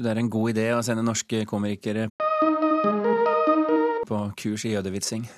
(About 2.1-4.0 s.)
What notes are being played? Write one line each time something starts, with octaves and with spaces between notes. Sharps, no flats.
D#5
D#4
D#5
G#3
A#4
D#5
D#4
A#4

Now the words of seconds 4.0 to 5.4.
på kurs i jødevitsing?